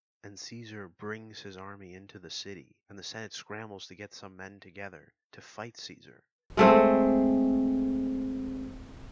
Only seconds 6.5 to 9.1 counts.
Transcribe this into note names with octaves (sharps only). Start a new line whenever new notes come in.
G#3 A3 C4